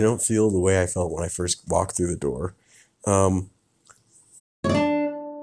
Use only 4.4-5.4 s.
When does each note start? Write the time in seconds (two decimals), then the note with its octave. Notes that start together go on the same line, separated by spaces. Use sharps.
4.64 C#5
4.69 D5
4.74 D4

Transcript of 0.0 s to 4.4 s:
don't feel the way I felt when I first walked through the door. Um,